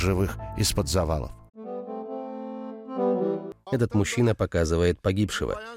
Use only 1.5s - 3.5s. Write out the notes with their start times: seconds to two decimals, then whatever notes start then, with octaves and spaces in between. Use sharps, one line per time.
1.56 A3
1.64 G3 B3
1.85 A3 C4
2.08 A3 C4
2.87 C4
2.96 G3 B3
3.13 F#3
3.19 E3 G3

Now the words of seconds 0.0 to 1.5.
живых из-под завалов.